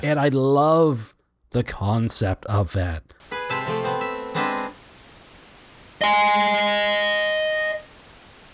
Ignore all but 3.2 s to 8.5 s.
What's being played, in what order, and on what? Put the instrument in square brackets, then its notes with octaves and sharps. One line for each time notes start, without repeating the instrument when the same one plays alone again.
[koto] G#4 B4
C3 G#3 C5 E5 A5
C3 F3 A3 G5
B3 C4
E5
G#3 B3 C4 D4 D#5 E5
[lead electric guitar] D#5 G#5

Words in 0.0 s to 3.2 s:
And I love the concept of that.